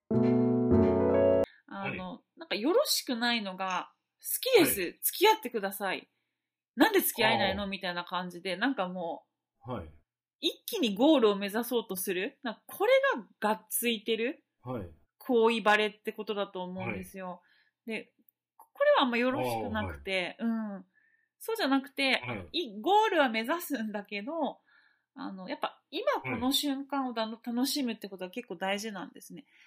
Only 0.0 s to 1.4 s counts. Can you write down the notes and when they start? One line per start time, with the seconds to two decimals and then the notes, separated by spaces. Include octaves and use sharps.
0.11 B2 A3
0.71 F#2 F#3 A3
1.00 B4
1.09 E5
1.14 C#5